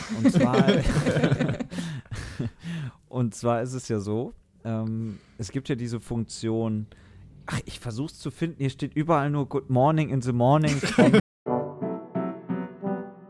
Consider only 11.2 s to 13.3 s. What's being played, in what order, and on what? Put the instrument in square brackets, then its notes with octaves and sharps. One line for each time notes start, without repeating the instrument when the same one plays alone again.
[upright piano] G2 D3 G3 D4 A4 [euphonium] B2
[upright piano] C3 F#3 A3 E4 A4
C3 F#3 A3 E4 A4
E2 C3 F#3 B3
[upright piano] E2 C3 F#3 B3 [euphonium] G3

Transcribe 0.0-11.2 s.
Und zwar, und zwar ist es ja so, ähm, es gibt ja diese Funktion, ach, ich versuch's zu finden, hier steht überall nur Good Morning in the Morning from